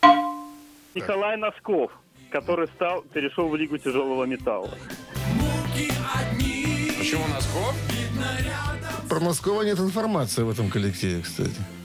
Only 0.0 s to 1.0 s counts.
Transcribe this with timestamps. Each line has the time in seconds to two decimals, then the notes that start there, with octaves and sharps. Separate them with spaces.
0.03 D4 F5 C6